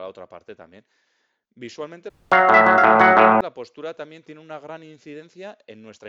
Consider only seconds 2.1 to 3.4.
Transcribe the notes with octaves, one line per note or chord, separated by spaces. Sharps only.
F#3 F5
A2 E5
F#3
F5
A2
F#3 F#5
A2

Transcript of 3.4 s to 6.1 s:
la postura también tiene una gran incidencia en nuestra